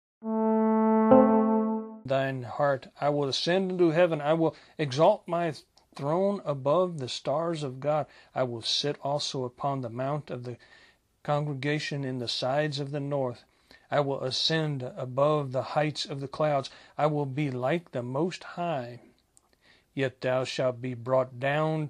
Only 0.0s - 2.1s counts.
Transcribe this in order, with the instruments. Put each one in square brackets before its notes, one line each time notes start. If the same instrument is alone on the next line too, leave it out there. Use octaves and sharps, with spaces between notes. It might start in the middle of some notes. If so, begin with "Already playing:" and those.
[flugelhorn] A3
[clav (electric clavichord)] C4